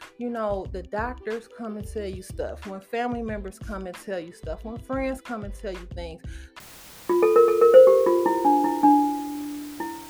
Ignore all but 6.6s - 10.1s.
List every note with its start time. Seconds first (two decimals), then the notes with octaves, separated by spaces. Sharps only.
7.09 F4
7.23 A4
7.36 A#4
7.48 A4
7.61 A#4
7.74 C5
7.87 G4
8.06 F4
8.26 E4
8.45 D4
8.64 E4
8.83 D4
9.80 E4